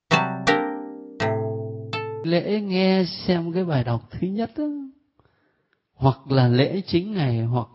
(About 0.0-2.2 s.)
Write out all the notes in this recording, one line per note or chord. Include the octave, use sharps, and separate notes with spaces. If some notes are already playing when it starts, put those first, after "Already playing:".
C3 F#3 G3 F#4 A5
A#3 C4 D4 G4 A#4
A2 C3
A4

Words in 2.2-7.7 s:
lễ nghe xem cái bài đọc thứ nhất đó. hoặc là lễ chính ngày, hoặc